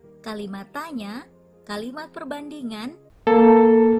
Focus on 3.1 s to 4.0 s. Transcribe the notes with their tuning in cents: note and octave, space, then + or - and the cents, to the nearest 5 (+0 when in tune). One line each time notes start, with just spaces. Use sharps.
A#3 +0 A4 +10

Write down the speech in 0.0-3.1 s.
kalimat tanya, kalimat perbandingan